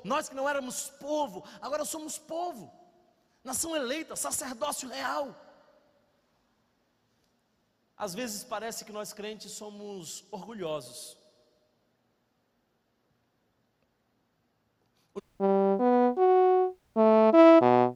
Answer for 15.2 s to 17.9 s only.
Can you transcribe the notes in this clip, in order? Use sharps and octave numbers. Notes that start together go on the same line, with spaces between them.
G3
B3
F#4
A3
E4
B2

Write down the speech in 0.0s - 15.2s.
Nós que não éramos povo, agora somos povo, nação eleita, sacerdócio real. Às vezes parece que nós crentes somos orgulhosos. O